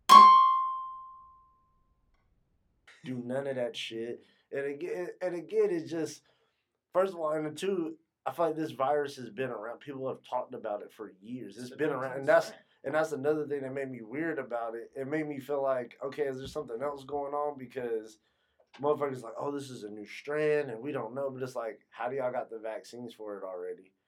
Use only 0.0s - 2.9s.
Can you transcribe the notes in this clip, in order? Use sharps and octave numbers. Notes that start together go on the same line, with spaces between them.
C6 C#6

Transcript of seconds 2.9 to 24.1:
do none of that shit. And again, and again, it's just first of all, and two, I feel like this virus has been around. People have talked about it for years. it's been around, and that's and that's another thing that made me weird about it. It made me feel like, okay, is there something else going on? Because motherfuckers like, oh, this is a new strand, and we don't know. But it's like, how do y'all got the vaccines for it already?